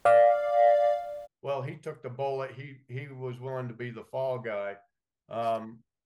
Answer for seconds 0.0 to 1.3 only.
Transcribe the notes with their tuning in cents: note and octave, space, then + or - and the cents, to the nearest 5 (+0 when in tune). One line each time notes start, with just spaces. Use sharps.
D5 +0 F5 +0